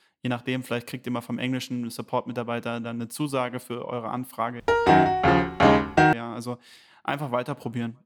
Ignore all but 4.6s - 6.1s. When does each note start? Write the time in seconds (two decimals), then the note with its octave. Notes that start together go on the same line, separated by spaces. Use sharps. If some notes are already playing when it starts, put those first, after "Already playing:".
4.68 A#4
4.86 F#2 D#3 F#3 F#4
5.06 F#4
5.24 D#2 C#3 F3
5.60 D#2 C#3 G#3 D#4
5.97 D#3 F#4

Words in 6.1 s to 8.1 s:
ja. Also einfach weiter probieren.